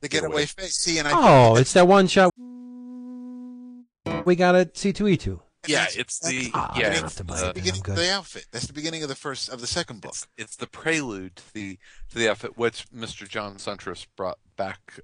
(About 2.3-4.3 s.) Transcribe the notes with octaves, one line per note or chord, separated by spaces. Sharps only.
B3
D2 E3 D4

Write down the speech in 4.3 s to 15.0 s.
we got at C2E2. Yeah, it's the I yeah, it's, have to buy the, beginning of the outfit. That's the beginning of the first of the second book. it's, it's the prelude to the to the outfit which Mr. John Suntress brought back